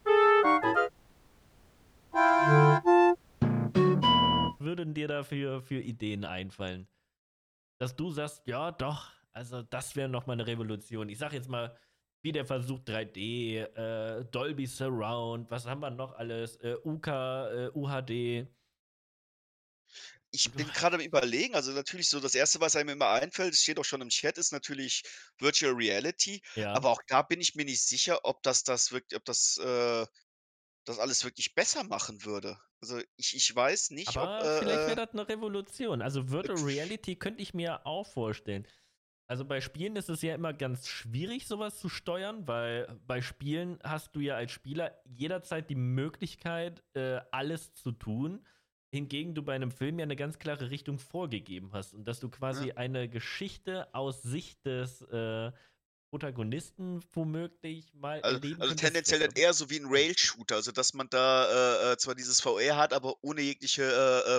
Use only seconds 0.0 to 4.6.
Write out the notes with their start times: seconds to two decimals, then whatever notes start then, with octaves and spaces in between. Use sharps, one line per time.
0.07 G#4 A4
0.43 G3 D#4 F5 F#5 C#6
0.63 F#2 A2 E4 G#4 A5 B5
0.75 F4 G#4 B4 D#5 F5 F6
2.15 E4 F4 G5
2.42 D3
2.86 F4 A5
3.41 A#2 D3 G#3
3.75 D3 F#3 G3 F#4
4.02 E1 E2 A#3 B5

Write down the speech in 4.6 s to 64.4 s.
würden dir da für, für Ideen einfallen? Dass du sagst, ja, doch, also das wäre nochmal eine Revolution. Ich sag jetzt mal, wie der Versuch 3D, äh, Dolby Surround, was haben wir noch alles? Äh, UK, äh, UHD. Ich bin gerade am Überlegen, also natürlich so das Erste, was einem immer einfällt, es steht auch schon im Chat, ist natürlich Virtual Reality. Ja. Aber auch da bin ich mir nicht sicher, ob das das wirkt, ob das, äh, das alles wirklich besser machen würde. Also ich, ich weiß nicht, Aber ob. Äh, vielleicht wäre äh, das eine Revolution. Also Virtual Reality könnte ich mir auch vorstellen. Also bei Spielen ist es ja immer ganz schwierig, sowas zu steuern, weil bei Spielen hast du ja als Spieler jederzeit die Möglichkeit, äh, alles zu tun. Hingegen du bei einem Film ja eine ganz klare Richtung vorgegeben hast und dass du quasi Ja. eine Geschichte aus Sicht des äh, Protagonisten womöglich mal also, erleben also tendenziell dann eher so wie ein Rail-Shooter, also dass man da äh, äh, zwar dieses VR hat, aber ohne jegliche äh,